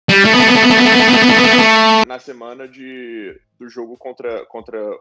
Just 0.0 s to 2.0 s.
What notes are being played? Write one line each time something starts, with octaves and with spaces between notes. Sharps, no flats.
G3
A3
B3
A3
B3
A3
B3
A3
B3
A3
B3
A3
B3
A3
B3
A3
B3
A3
B3
A3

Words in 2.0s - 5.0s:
na semana de, do jogo contra, contra